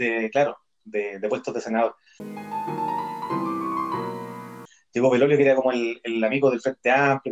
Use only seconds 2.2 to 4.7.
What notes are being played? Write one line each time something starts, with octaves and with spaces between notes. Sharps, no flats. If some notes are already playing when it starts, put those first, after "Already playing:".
Already playing: D#3 G#3 B3
G#5
A5
D#3 F#3 A#3 G#5
A5
A#5
B5
B5
C3 E3 G3 B3 C6
D6
C#6
C#6
C6
B2 F#3 A#3 B5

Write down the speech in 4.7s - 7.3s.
Llegó Belolio, que era como el, el amigo del Frente Amplio,